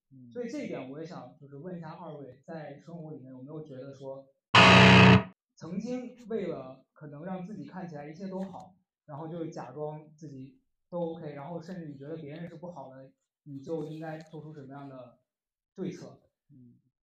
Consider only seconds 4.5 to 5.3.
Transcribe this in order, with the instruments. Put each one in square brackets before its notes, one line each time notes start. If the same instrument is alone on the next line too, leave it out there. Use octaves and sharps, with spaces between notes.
[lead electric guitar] B1 F#2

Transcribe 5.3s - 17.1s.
曾经为了可能让自己看起来一切都好，然后就假装自己都 OK，然后甚至你觉得别人是不好的，你就应该做出什么样的对策？嗯，